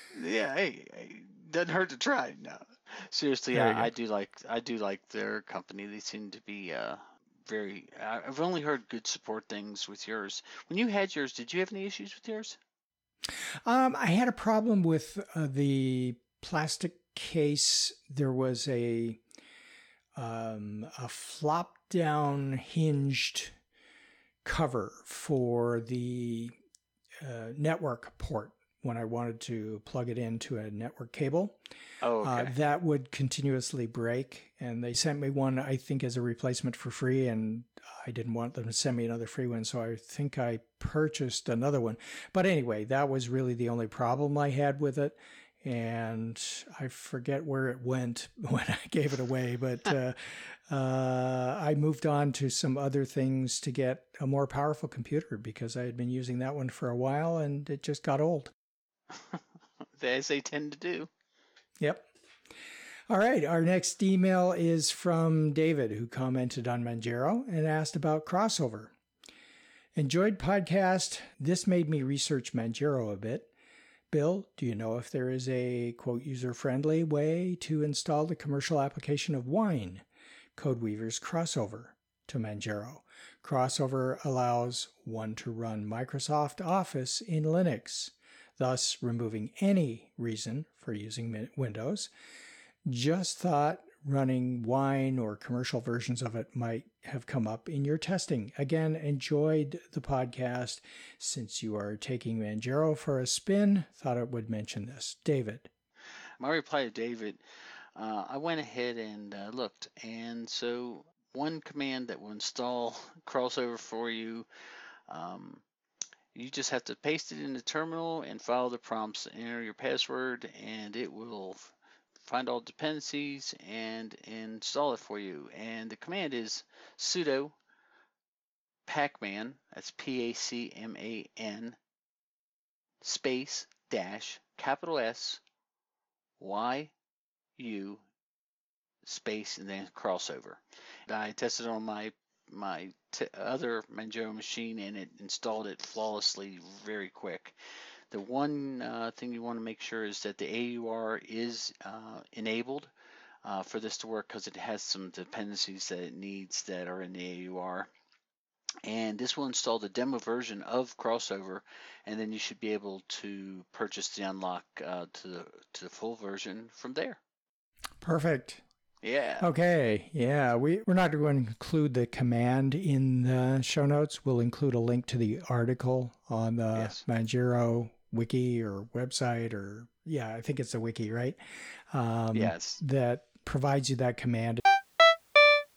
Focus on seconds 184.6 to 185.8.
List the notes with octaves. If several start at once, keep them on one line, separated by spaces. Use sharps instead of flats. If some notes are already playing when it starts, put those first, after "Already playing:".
G5
E5
D5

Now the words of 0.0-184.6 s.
Yeah, hey, hey, doesn't hurt to try. No, seriously, I, I, do like I do like their company. They seem to be uh, very. I've only heard good support things with yours. When you had yours, did you have any issues with yours? Um, I had a problem with uh, the plastic case. There was a um, a flop down hinged cover for the uh, network port when I wanted to plug it into a network cable. Oh, uh, okay. uh, that would continuously break. And they sent me one, I think, as a replacement for free. And I didn't want them to send me another free one. So I think I purchased another one. But anyway, that was really the only problem I had with it and I forget where it went when I gave it away, but uh, uh, I moved on to some other things to get a more powerful computer because I had been using that one for a while and it just got old. As they tend to do. Yep. All right. Our next email is from David, who commented on Manjaro and asked about crossover. Enjoyed podcast. This made me research Manjaro a bit. Bill, do you know if there is a quote user friendly way to install the commercial application of Wine, CodeWeaver's crossover, to Manjaro? Crossover allows one to run Microsoft Office in Linux, thus removing any reason for using Windows. Just thought running wine or commercial versions of it might have come up in your testing. Again, enjoyed the podcast. Since you are taking Manjaro for a spin, thought it would mention this. David. My reply to David, uh, I went ahead and uh, looked, and so one command that will install crossover for you. Um, you just have to paste it in the terminal and follow the prompts, enter your password, and it will find all dependencies and install it for you. And the command is sudo pacman, that's P-A-C-M-A-N, space dash capital S Y U space and then crossover. I tested on my my other Manjaro machine and it installed it flawlessly very quick. The one uh, thing you want to make sure is that the AUR is uh, enabled uh, for this to work because it has some dependencies that it needs that are in the AUR. And this will install the demo version of Crossover, and then you should be able to purchase the unlock uh, to the to the full version from there. Perfect. Yeah. Okay. Yeah. We, we're not going to include the command in the show notes. We'll include a link to the article on the yes. Manjaro wiki or website or yeah, I think it's a wiki, right? Um, yes. That provides you that command.